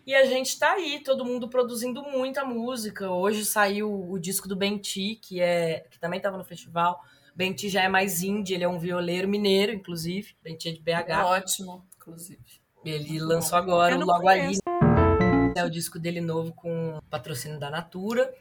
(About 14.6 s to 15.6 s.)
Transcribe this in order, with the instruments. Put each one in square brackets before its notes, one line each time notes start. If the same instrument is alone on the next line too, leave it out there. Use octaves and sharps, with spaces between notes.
[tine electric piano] F4
[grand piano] E1 [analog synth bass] A#3
[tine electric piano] C2 E4 [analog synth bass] F2 [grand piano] A4
[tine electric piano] A#1 F4 B6 [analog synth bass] F#3
[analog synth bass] C#4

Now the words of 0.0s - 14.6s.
E a gente tá aí, todo mundo produzindo muita música. Hoje saiu o disco do Benti, que é que também tava no festival. Benti já é mais indie, ele é um violeiro mineiro, inclusive. Benti é de BH. ótimo, inclusive. Ele lançou agora, logo ali, conheço.